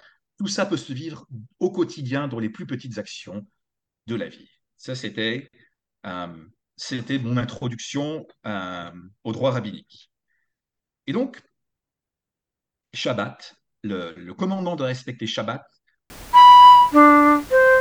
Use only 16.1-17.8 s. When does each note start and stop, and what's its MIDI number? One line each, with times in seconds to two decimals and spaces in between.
16.34 16.81 83
16.93 17.36 62
17.51 17.76 72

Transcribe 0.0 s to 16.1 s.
tout ça peut se vivre au quotidien dans les plus petites actions de la vie. Ça, c'était euh, c'était mon introduction euh, au droit rabbinique. Et donc, Shabbat, le, le, commandement de respecter Shabbat,